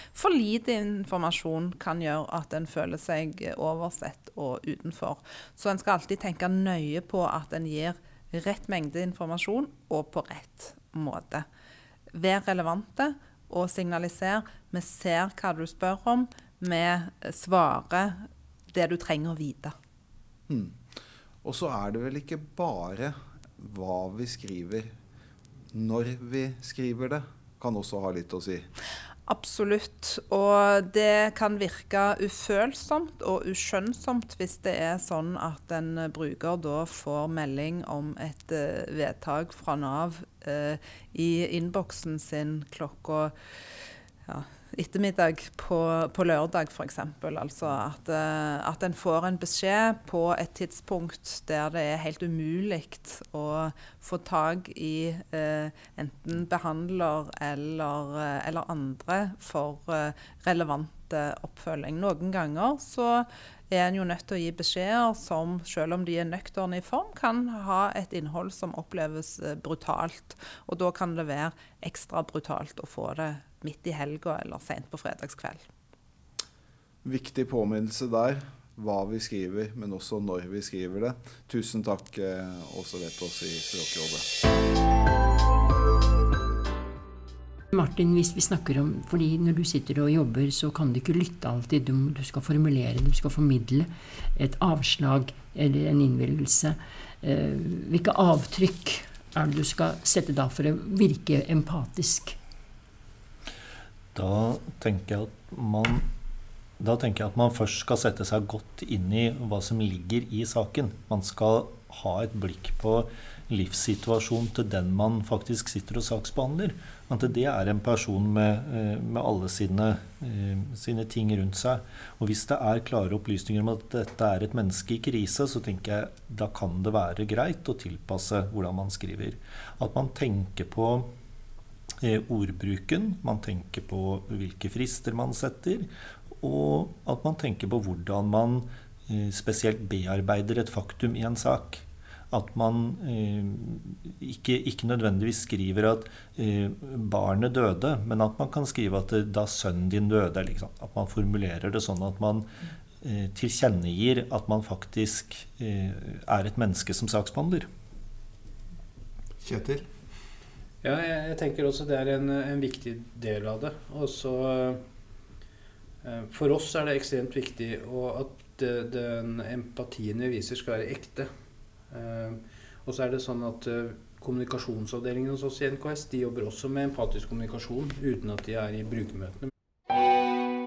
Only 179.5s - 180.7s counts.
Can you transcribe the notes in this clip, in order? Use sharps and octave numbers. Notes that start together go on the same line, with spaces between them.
B3 F#4 B4 F#5 G5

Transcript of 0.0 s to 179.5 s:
For lite informasjon kan gjøre at en føler seg oversett og utenfor. Så en skal alltid tenke nøye på at en gir rett mengde informasjon og på rett måte. Vær relevante og signaliser. Vi ser hva du spør om. Vi svarer det du trenger å vite. Mm. Og så er det vel ikke bare hva vi skriver når vi skriver det, kan også ha litt å si. Absolutt. Og det kan virke ufølsomt og uskjønnsomt hvis det er sånn at en bruker da får melding om et uh, vedtak fra Nav eh, i innboksen sin klokka ja, ettermiddag på, på lørdag, f.eks. Altså at, uh, at en får en beskjed på et tidspunkt der det er helt umulig å få tak i eh, enten behandler eller, uh, eller andre for relevante oppfølging. Noen ganger så er en jo nødt til å gi beskjeder som, selv om de er nøkterne i form, kan ha et innhold som oppleves brutalt. Og da kan det være ekstra brutalt å få det midt i helga eller sent på fredagskveld. Viktig påminnelse der. Hva vi skriver, men også når vi skriver det. Tusen takk, eh, Åse Vetås i Språkrådet. Martin, hvis vi snakker om, fordi Når du sitter og jobber, så kan du ikke lytte alltid. Du, du skal formulere, du skal formidle et avslag eller en innvielse. Eh, hvilke avtrykk er det du skal sette da for å virke empatisk? Da tenker jeg at man da tenker jeg at man først skal sette seg godt inn i hva som ligger i saken. Man skal ha et blikk på livssituasjonen til den man faktisk sitter og saksbehandler. At det er en person med, eh, med alle sine, eh, sine, ting rundt seg. Og hvis det er klare opplysninger om at dette er et menneske i krise, så tenker jeg da kan det være greit å tilpasse hvordan man skriver. At man tenker på ordbruken, man tenker på hvilke frister man setter, og at man tenker på hvordan man eh, spesielt bearbeider et faktum i en sak. At man eh, ikke, ikke, nødvendigvis skriver at eh, barnet døde, men at man kan skrive at da sønnen din døde. Liksom. At man formulerer det sånn at man tilkjennegir at man faktisk er et menneske som saksbehandler. Kjetil? Ja, jeg, jeg, tenker også det er en, en viktig del av det. Og så eh, For oss er det ekstremt viktig at den empatien vi viser, skal være ekte. Eh, og så er det sånn at eh, kommunikasjonsavdelingen hos oss i NKS de jobber også med empatisk kommunikasjon uten at de er i brukermøtene.